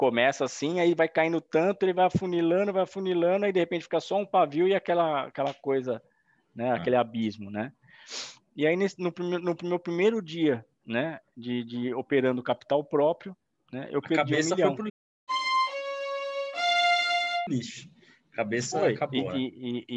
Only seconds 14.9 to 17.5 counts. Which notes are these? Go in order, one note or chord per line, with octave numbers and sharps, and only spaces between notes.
C6
C#5
F5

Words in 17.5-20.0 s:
lixo cabeça Foi. acabou. E, né? e, e,